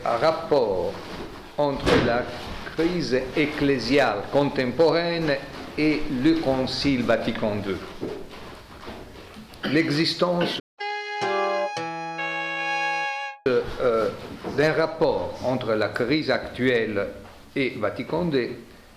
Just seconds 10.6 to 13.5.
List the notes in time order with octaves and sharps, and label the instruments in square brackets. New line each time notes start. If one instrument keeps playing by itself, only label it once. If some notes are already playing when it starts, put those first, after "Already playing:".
[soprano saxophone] G#4 [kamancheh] G#5
[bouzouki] G3 F4 G4
E3
[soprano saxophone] C#5
[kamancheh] G#5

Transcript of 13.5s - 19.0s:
euh, d'un rapport entre la crise actuelle et Vatican II